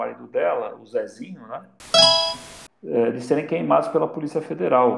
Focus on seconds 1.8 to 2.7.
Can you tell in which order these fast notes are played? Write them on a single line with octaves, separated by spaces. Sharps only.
E5 G#5 B5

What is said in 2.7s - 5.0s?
É, de serem queimados pela Polícia Federal.